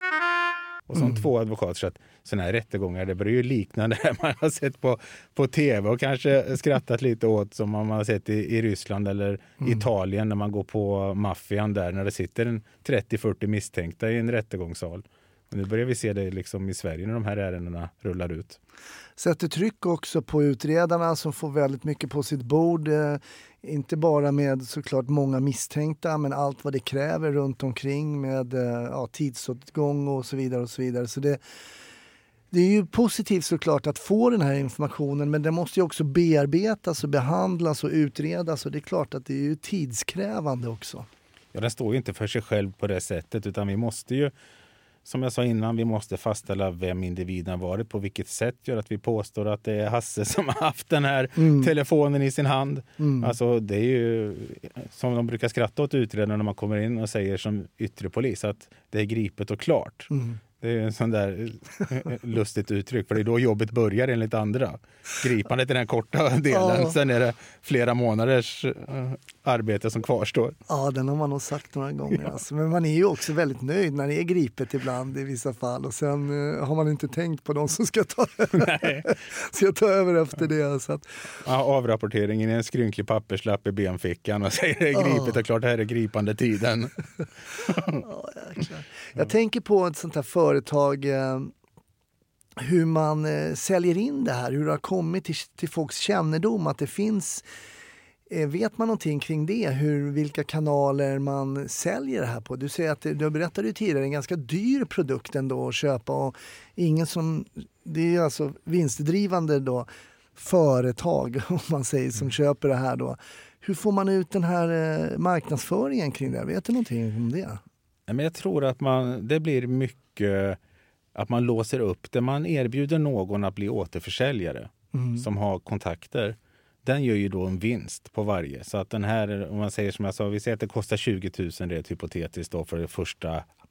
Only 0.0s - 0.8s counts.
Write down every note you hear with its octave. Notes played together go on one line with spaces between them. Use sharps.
F#4
D#4
F4